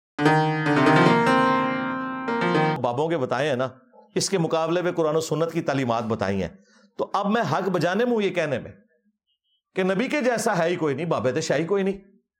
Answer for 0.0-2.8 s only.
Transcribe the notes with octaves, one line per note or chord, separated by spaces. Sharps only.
D3
D#3
D3
C3
D#3
F3
A#3
C4
A#3
F3
D#3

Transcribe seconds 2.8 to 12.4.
بابوں کے بتائے ہیں نا، اس کے مقابلے میں قرآن و سنت کی تعلیمات بتائی ہیں۔ تو اب میں حق بجانے میں ہوں یہ کہنے میں کہ نبی کے جیسا ہے ہی کوئی نہیں، بابے تھے شاہی کوئی نہیں۔